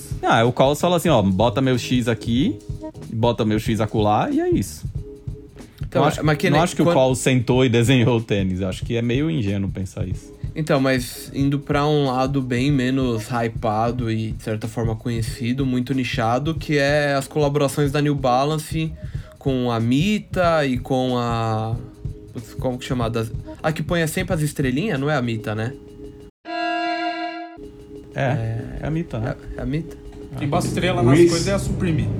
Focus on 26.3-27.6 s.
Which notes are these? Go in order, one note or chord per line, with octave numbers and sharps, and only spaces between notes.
E4 F5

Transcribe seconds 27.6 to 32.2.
É, é, a Mita, né? É, é a Mita? Quem bota estrela nas Wiz. coisas é a Supreme.